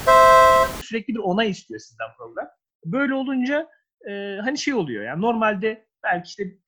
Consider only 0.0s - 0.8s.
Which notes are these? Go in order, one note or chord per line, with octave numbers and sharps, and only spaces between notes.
C5 E5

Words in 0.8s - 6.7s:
sürekli bir onay istiyor sizden program. Böyle olunca e, hani şey oluyor yani normalde belki işte